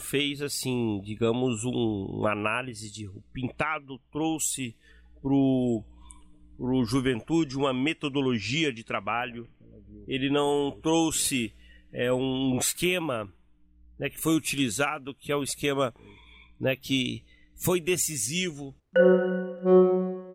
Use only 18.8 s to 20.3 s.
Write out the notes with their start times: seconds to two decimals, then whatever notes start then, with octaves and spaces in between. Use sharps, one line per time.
18.96 F#3 C5
19.62 F#3